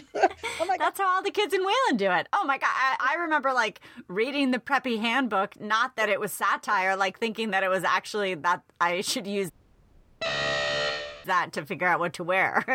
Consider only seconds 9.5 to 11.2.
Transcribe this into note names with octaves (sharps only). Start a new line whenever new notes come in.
D5 E5